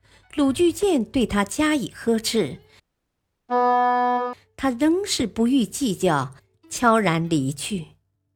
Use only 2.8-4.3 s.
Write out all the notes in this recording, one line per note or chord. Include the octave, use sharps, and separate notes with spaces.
B3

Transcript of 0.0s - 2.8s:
鲁巨荐对他加以呵斥，